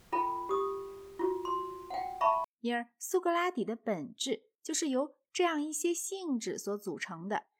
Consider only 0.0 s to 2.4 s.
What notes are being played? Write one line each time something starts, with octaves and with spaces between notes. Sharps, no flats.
F4 A4 G5 B5
G4 D#6
F4 F#4
C6
F#5 G5
E5 A5 B5 C#6